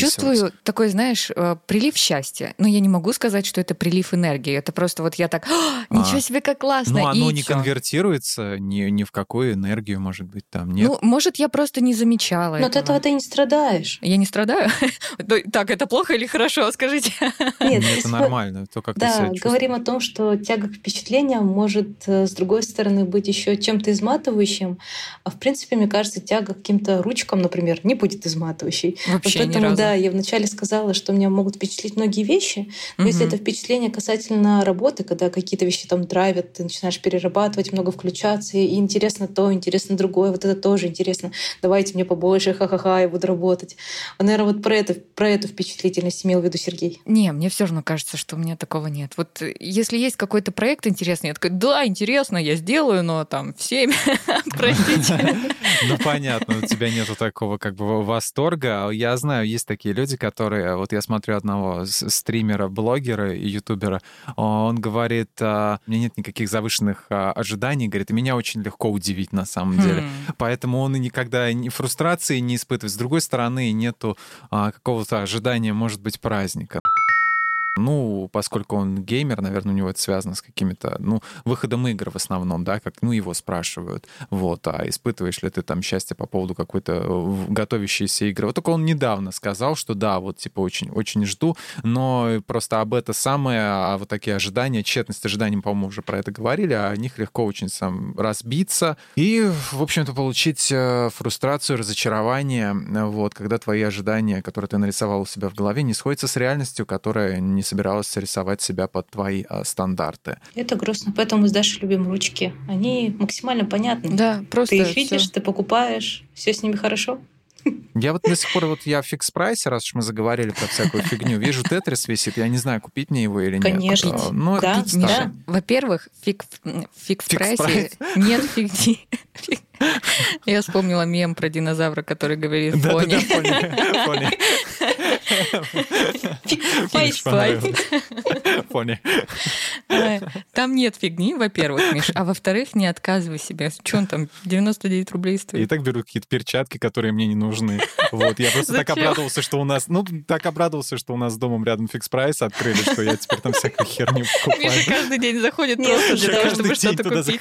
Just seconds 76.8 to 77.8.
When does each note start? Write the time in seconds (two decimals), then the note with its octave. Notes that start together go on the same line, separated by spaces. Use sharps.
76.85 E6
76.97 C#7
77.09 A#6